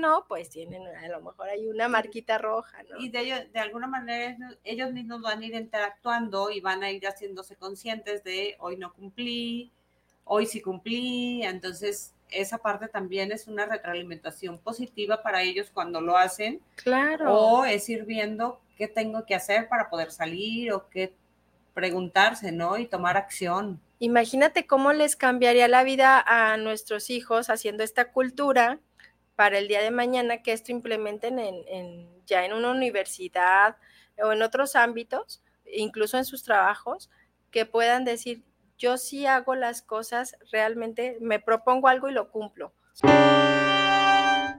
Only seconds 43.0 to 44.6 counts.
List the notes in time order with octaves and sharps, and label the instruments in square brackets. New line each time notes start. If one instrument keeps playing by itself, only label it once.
[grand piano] C#3 D4 [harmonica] G4 G5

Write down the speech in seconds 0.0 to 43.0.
no, pues tienen, a lo mejor hay una marquita roja, ¿no? Y de, ellos, de alguna manera ellos mismos van a ir interactuando y van a ir haciéndose conscientes de hoy no cumplí, hoy sí cumplí, entonces esa parte también es una retroalimentación positiva para ellos cuando lo hacen. Claro. O es ir viendo qué tengo que hacer para poder salir o qué preguntarse, ¿no? Y tomar acción. Imagínate cómo les cambiaría la vida a nuestros hijos haciendo esta cultura para el día de mañana que esto implementen en, ya en una universidad o en otros ámbitos, incluso en sus trabajos, que puedan decir, yo sí hago las cosas realmente, me propongo algo y lo cumplo.